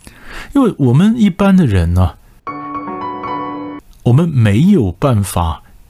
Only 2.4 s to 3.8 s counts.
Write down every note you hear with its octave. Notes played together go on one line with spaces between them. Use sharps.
D3 C#6
C#6
F#3
B5
C#6
D3 B5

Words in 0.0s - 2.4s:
因为我们一般的人呢，